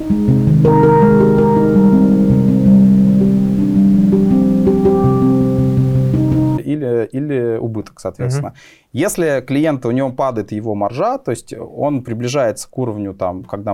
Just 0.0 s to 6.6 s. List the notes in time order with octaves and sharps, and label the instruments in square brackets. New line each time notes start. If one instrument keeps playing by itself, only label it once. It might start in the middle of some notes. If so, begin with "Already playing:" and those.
Already playing: [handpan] D#4
G#3
C3
D#3
A#4
A#4
G#3
G4
A#4
D#4
G3
C4
C4
C3
C4
G3
G3
D#3
G4
G3
D4
G3
F3
G4
C4
F3
G4
G4
C3
C4
C4
C3
C3
C3
D#4
D#4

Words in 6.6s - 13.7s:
или, или убыток, соответственно. Угу. Если клиента, у него падает его маржа, то есть он приближается к уровню, там, когда